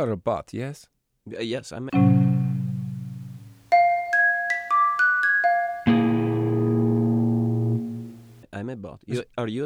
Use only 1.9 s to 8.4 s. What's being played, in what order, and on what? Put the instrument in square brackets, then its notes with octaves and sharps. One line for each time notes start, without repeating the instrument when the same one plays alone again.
[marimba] A2 C3 F#3 C#4
[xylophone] F5
G#6
B6
D6
F#6
G#6
F5
[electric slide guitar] A#2 A#3 E4 G#4